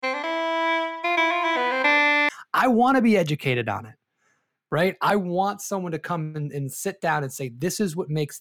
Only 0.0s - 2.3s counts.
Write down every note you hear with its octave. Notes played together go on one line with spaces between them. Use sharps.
C4
D4
E4
F4
E4
F4
E4
B3
C4
D4